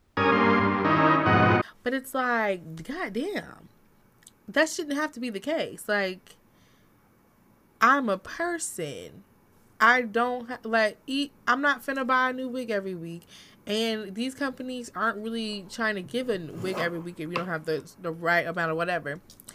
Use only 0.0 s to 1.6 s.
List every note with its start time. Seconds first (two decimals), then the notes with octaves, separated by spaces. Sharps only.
0.17 G2 C#4 A#4 G#5 D#6
0.32 G2 A#3 C6
0.63 G2
0.85 D#3 C#4 D#4 E4
1.26 F2 G#2 B2 D#5 F#5